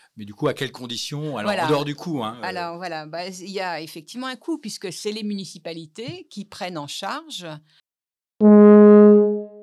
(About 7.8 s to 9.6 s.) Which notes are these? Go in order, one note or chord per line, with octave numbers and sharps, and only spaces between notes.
G#3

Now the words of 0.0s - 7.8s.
mais du coup, à quelles conditions? Alors, en dehors du coût. Hein, Alors, voilà, bah, il y a effectivement un coût, puisque c'est les municipalités qui prennent en charge